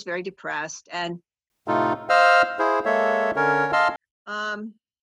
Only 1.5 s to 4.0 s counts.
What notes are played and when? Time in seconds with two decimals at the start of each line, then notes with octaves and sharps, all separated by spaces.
1.68 A2 C3 A3 D#4 F4 A4
2.09 C5 D#5 F5 E6 F6
2.59 E4 G#4 C5
2.85 G#3 A#3 A4 C#5 E5
3.36 D3 C#4 A#4 C#5
3.73 D#5 F5 A5 C6 E6 F6